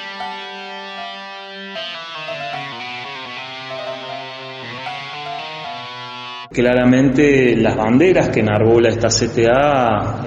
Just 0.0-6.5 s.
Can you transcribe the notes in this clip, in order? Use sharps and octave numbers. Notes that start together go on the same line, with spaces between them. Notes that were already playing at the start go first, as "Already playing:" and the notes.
Already playing: G3 A5
F#5
F5
F3 E5
E3
D#3
E5
D3
F5
C#3 F#5
A#2
B2
C#3
C3
B2
C3
E5
D#5
E5
F5
A#2
B2
C3
C#3 F#5
D3
F5
D#3
B2 F5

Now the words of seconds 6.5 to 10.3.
claramente las banderas que enarbola esta CTA